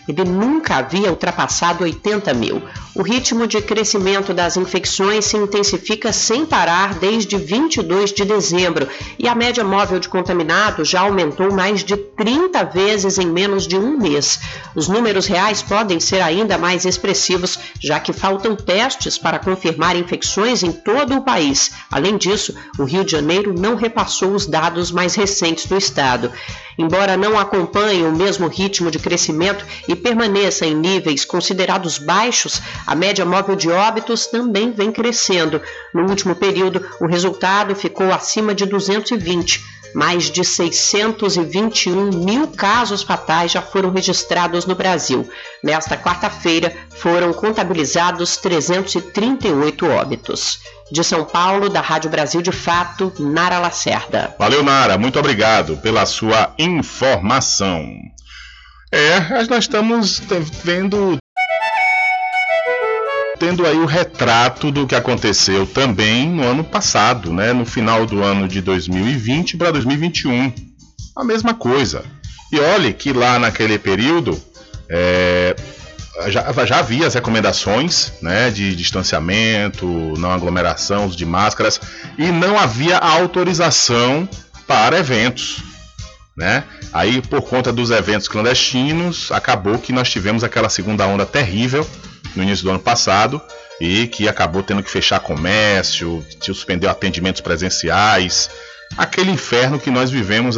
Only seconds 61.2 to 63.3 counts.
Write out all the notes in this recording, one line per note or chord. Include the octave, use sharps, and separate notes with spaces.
F#5
E5
A5
A5
F#5
F#5
E5
B4
A4
C#5